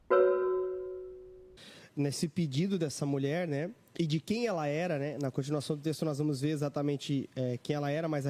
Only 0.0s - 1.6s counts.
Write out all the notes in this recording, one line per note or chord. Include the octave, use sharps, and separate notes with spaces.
F#4 B4 C#5 E6